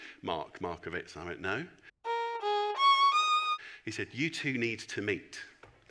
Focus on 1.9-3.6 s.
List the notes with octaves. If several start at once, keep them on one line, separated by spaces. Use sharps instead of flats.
A#4
G#4
C#6
D#6